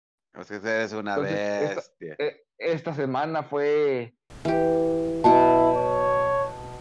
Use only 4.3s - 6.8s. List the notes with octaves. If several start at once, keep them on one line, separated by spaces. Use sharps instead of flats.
E3 G4
B2 F#3 E4 F#5 A5
C#5